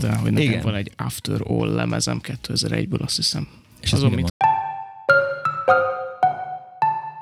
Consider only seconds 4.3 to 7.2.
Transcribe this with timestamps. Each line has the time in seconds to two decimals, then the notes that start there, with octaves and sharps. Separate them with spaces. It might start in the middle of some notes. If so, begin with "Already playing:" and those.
4.41 G5 A5
5.09 C#5 F6
5.45 E6
5.68 C5 F#5 D#6 F6
6.23 F#5
6.82 A5